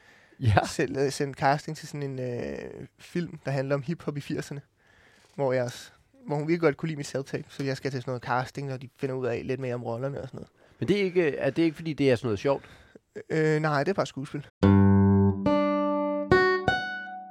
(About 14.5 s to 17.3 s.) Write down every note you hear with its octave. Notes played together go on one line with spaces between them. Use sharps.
G2
D4
F#4
F#5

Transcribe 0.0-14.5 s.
Ja. selv øh, sendt casting til sådan en øh, film, der handler om hiphop i 80'erne. Hvor, jeg, også- hvor hun virkelig godt kunne lide mit self-tape. Så jeg skal til sådan noget casting, og de finder ud af lidt mere om rollerne og sådan Men det er ikke, er det ikke, fordi det er sådan noget sjovt? noget. Øh, nej, det er bare skuespil.